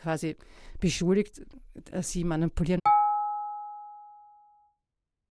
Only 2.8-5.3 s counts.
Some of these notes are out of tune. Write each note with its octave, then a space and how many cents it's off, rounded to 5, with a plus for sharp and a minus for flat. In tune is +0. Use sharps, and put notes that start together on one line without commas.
G#5 +0 E6 -35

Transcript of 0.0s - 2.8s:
quasi beschuldigt, sie manipulieren